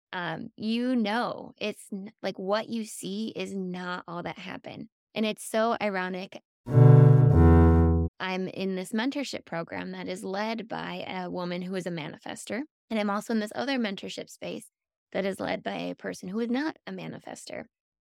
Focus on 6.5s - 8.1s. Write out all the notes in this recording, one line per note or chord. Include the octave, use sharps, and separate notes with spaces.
B2 D3
E2